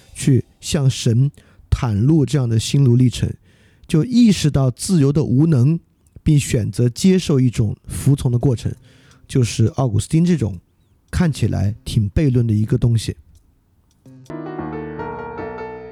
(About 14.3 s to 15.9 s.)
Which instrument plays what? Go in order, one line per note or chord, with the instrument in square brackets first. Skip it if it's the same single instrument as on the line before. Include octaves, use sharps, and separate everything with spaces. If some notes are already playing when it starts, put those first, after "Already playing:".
Already playing: [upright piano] D#3 B3 [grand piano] D4 E4 F4
[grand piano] F#4
[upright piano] D#2
[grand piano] A4
[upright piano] B1 [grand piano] A#4
[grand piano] A#4
[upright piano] B1 [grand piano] A4
[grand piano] A4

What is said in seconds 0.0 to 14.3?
去向神袒露这样的心路历程，就意识到自由的无能，并选择接受一种服从的过程，就是奥古斯丁这种。看起来挺悖论的一个东西，